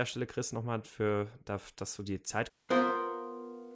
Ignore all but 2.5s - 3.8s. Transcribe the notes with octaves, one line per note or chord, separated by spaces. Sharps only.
B3 F4 A#4 C5